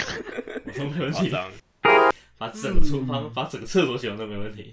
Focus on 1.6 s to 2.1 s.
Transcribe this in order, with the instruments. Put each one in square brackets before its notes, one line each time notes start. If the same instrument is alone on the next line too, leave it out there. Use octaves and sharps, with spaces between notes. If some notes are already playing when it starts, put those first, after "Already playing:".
[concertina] E4 G4 C5 F5 G#5 [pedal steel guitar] G#4 A#4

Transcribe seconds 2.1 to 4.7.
把整个厨房、把整个厕所洗完都没问题。